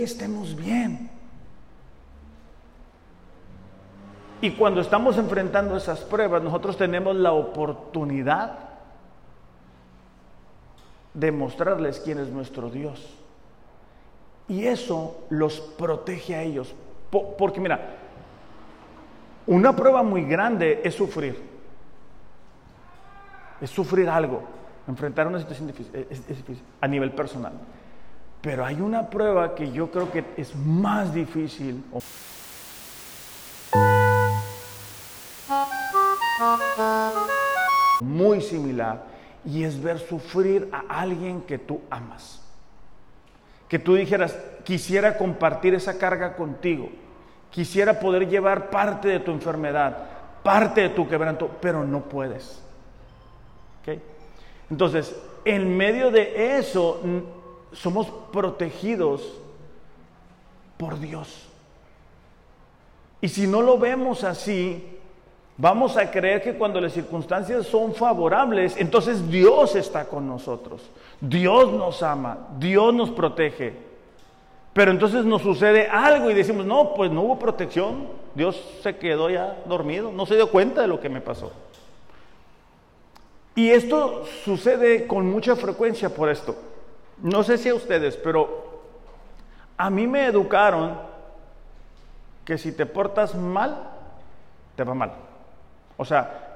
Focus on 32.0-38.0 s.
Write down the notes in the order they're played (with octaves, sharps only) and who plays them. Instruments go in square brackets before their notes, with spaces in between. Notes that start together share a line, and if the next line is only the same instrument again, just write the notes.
[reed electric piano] G#2 A5 [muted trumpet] B4
[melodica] C#4
G5
G4
A#5
A#3
C#5
A3
G#4
C#5
F#5
C#6